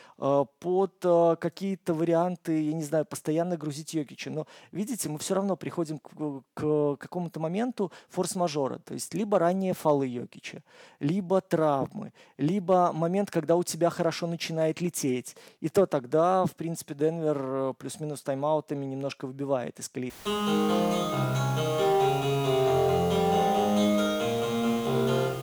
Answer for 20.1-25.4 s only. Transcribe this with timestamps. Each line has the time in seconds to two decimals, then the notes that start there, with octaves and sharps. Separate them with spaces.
20.26 G#3
20.47 D#3
20.69 F3
20.91 D#4
21.13 C2
21.35 C#4
21.57 D#3
21.78 G3
22.00 C#3
22.22 C#3
22.44 C3
22.66 F2
22.88 F2
23.10 G3
23.32 G#2
23.55 G#2
23.76 D#4
23.98 A#4
24.20 A#2
24.42 A#2
24.64 A#2
24.86 C2
25.07 F3